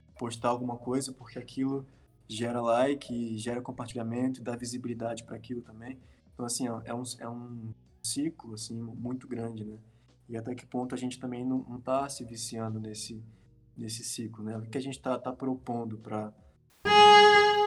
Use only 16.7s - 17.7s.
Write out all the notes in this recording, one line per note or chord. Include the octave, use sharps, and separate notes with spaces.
G#4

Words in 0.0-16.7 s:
postar alguma coisa porque aquilo gera like, gera compartilhamento e dá visibilidade para aquilo também. Então, assim, é um, é um ciclo, assim, muito grande, né? E até que ponto a gente também não, não tá se viciando nesse, nesse ciclo, né? O que a gente tá, tá propondo para